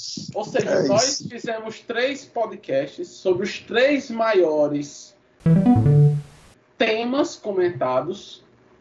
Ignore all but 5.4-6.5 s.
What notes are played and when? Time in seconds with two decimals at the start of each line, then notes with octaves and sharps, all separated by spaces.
5.46 E3
5.56 G3
5.66 B3
5.76 A2
5.86 D3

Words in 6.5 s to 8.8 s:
temas comentados